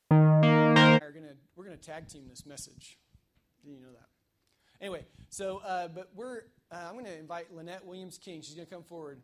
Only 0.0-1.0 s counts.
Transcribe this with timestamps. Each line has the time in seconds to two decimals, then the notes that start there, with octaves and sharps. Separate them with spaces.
0.11 D#3
0.43 A#3
0.76 D#3 A#4 C5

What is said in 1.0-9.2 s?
are gonna we're gonna tag team this message. Did you know that? Anyway, so, uh, but we're, uh, I'm going to invite Lynette Williams King. She's going to come forward.